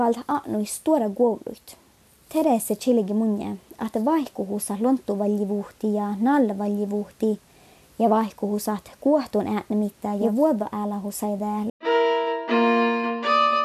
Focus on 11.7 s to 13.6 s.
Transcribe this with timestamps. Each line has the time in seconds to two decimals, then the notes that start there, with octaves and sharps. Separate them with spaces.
11.81 E4 A#4
12.47 A#3 F4
13.22 D5 D#6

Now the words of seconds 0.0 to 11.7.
valda annui stora guoluit. Terese chiligi munje, että vaihkuhusa lonttuvaljivuhti ja nallavaljivuhti ja vaihkuhusat kuohtun äänemittä ja vuodo äälähusaide